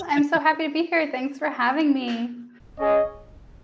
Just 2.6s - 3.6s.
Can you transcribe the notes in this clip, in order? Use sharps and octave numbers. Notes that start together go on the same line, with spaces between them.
C#4 G#4 D#5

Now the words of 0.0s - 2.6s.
I'm so happy to be here. Thanks for having me.